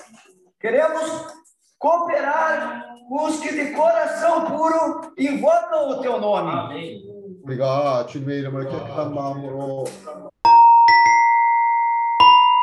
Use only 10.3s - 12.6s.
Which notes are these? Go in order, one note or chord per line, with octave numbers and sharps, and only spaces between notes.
A#5
B6
C7
B5